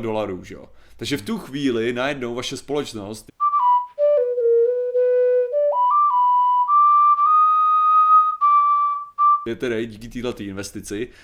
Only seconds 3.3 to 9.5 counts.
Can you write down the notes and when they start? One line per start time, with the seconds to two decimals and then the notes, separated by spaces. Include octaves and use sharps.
3.41 D6
3.52 D6
3.60 B5
3.98 D5
4.18 B4
4.37 B4
4.41 A#4
4.65 B4
4.94 B4
5.52 D5
5.72 B5
5.91 D6
6.10 B5
6.68 D6
7.17 D6
7.26 D#6
8.41 D6
9.19 D6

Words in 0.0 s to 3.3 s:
dolarů, že jo. Takže v tu chvíli najednou vaše společnost